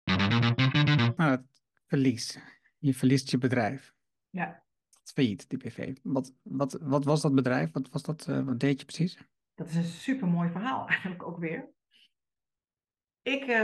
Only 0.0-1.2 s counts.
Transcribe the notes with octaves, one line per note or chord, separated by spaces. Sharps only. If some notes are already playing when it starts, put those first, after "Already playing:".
F#2
G2
A#2
A#2
C3
D3
D3
A#2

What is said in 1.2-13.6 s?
naar het verlies. Je verliest je bedrijf. Ja. Failliet, die BV. Wat, wat, wat was dat bedrijf? Wat, was dat, wat deed je precies? Dat is een super mooi verhaal eigenlijk ook weer. Ik